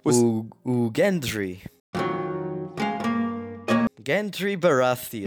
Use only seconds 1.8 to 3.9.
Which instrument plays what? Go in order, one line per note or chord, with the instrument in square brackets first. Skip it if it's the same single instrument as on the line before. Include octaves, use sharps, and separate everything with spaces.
[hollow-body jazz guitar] F2 D#3 F#3
C#2 G#3 F5
G2 A#3
D#2 F3 A#3 C#5 D#5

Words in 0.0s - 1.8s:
O- O, o Gendry.